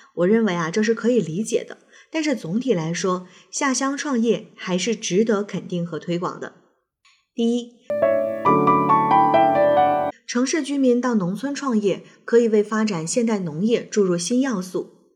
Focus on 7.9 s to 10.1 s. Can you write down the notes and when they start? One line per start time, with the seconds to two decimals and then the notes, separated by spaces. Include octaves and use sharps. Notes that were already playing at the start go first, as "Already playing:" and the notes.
Already playing: A2 D5
8.02 C#5 E5
8.45 D3 F#3 A3 C#4 B5 D6
8.67 B5 D6
8.89 A5 C#6
9.11 G5 B5
9.34 E5 G5
9.55 D5
9.77 D5 F#5